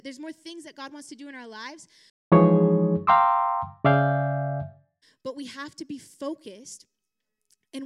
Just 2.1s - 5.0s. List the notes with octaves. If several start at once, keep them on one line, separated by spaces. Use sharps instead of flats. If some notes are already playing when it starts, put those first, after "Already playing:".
E3 F3 G#3 D#4 G#4 C#5
F5 G5 A#5 C6 D6 E6
C#3 D5 E5 F5 G#5 G6